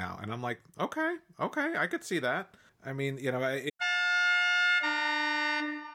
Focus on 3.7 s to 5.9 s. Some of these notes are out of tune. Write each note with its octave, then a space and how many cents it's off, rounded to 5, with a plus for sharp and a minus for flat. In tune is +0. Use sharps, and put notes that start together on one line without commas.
F5 +40 A5 +0
D4 +30 A#5 -15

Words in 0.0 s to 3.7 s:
now," and I'm like, "Okay, okay, I could see that." I mean, you know, it,